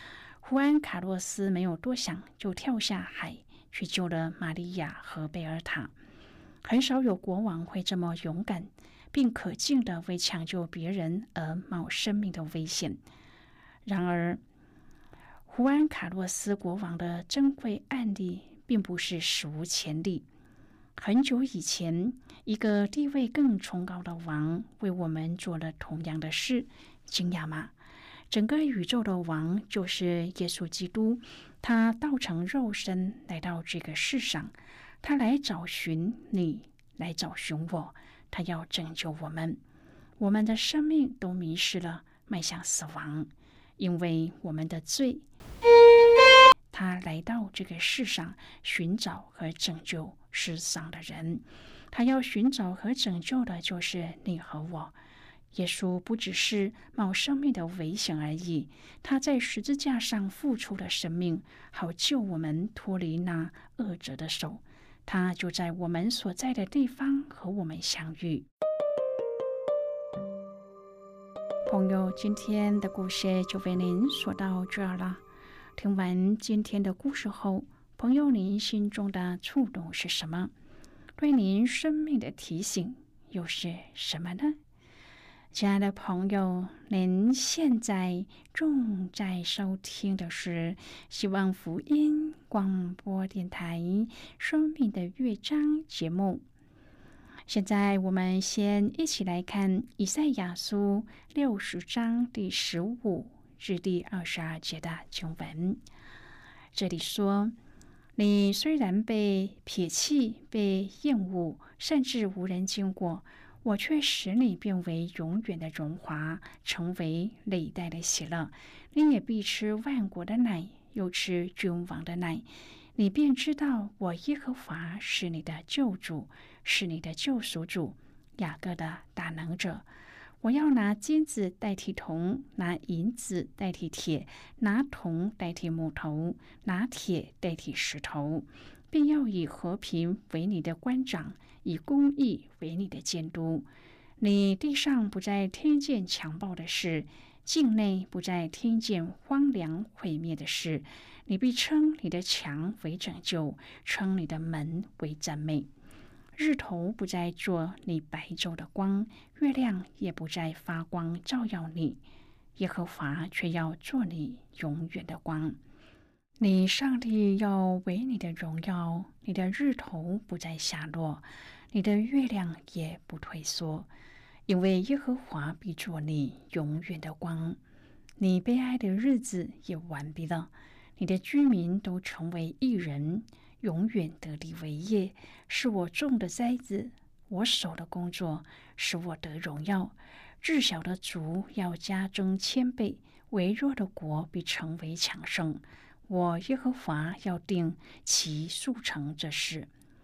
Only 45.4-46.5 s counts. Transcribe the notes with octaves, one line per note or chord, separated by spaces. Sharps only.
A#4
C5